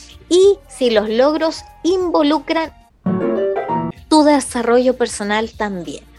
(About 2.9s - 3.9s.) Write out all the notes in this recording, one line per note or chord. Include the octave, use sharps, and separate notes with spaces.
A2 F#3
A3 C4 E4 F4 A#4 C#5
G4 D5
G#4 C5 E5 F5 G5
D2 A#2 E3 A#5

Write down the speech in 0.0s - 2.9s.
y si los logros involucran